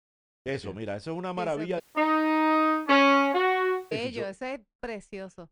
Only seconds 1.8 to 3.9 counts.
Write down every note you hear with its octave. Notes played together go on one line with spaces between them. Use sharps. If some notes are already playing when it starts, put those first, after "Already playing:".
D#4
C#4
F#4